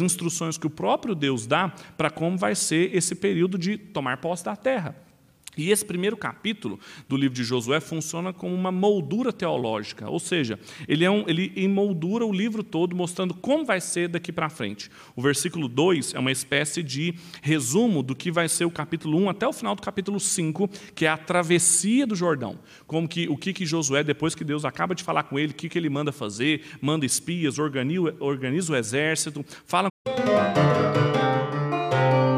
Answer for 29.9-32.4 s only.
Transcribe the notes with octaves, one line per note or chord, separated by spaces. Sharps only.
C4
B3
G#3
G2 G3 F4
F2 D3 F3
B3
G#2 D3 G#3
B2 D3 B3
C3 G#3 C4
D3
D3
F4
C3 G#3 C4
D4